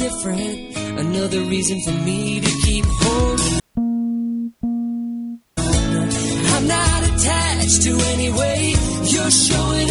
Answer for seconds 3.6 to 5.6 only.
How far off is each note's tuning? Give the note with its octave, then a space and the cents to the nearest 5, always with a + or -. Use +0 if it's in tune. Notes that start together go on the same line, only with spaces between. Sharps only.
A#3 +5
A#3 +20